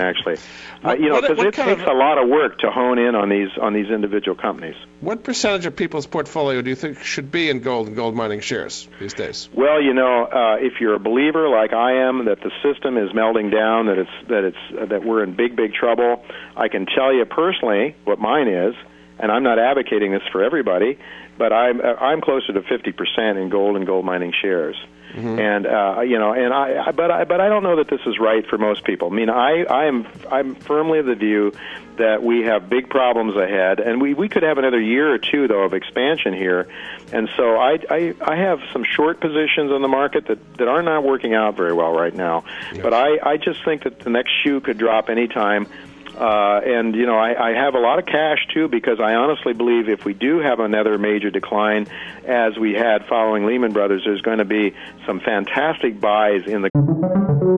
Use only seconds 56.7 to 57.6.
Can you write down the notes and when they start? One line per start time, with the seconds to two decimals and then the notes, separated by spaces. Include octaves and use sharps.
56.75 D3
56.88 E3
57.03 F#3
57.15 G3
57.29 D3
57.41 F#3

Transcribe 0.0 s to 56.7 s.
Actually, uh, you know, because it takes of, a lot of work to hone in on these on these individual companies. What percentage of people's portfolio do you think should be in gold and gold mining shares these days? Well, you know, uh, if you're a believer like I am that the system is melting down, that it's that it's uh, that we're in big big trouble, I can tell you personally what mine is, and I'm not advocating this for everybody, but I'm uh, I'm closer to 50% in gold and gold mining shares. Mm-hmm. And uh, you know, and I, I, but I, but I don't know that this is right for most people. I mean, I, I am, I'm firmly of the view that we have big problems ahead, and we, we could have another year or two though of expansion here. And so I, I, I have some short positions on the market that that are not working out very well right now. Yes. But I, I just think that the next shoe could drop any time. Uh, and you know, I, I have a lot of cash too because I honestly believe if we do have another major decline, as we had following Lehman Brothers, there's going to be some fantastic buys in the